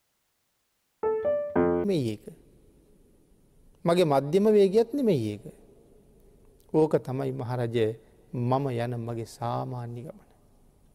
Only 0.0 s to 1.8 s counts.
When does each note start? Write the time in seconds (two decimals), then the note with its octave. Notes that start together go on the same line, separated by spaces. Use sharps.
1.03 A4
1.25 D5
1.56 F2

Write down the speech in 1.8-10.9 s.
මෙයි ඒක. මගේ මධ්‍යම වේගයක් නෙමෙයි ඒක. ඕක තමයි මහරජය මම යන මගේ සාමාන්‍ය ගමන.